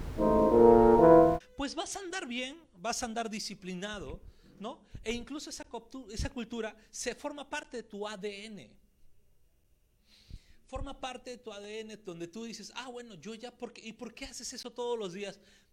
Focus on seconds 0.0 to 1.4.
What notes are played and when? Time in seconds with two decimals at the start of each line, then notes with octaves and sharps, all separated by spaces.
0.18 A1 G#2 A3 D#4 C5
0.51 A#2 A#3 A4 A#4
0.99 E3 F4